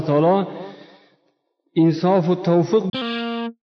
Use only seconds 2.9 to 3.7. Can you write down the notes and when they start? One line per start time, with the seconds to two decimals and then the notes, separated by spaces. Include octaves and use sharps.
2.94 C4
3.01 A#3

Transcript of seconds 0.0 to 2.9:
taolo insofu tavfiq